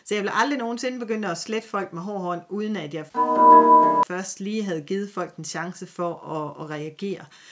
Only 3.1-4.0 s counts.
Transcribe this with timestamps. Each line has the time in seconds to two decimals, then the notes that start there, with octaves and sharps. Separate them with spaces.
3.14 D#3 B3
3.35 A#2 G3
3.50 E3 D#4 E4 B4
3.82 D3 E3 G3